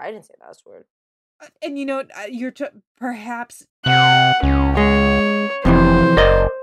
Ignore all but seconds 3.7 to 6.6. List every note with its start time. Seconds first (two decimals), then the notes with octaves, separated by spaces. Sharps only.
3.86 C3 F#5
4.43 C#2 C#4
4.77 G#3 C#5
5.65 F1 F2 C3 E3 C5
6.17 F#1 A#4 D5 D#5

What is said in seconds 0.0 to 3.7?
i didn't say the s word Uh, and you know uh, you're t- perhaps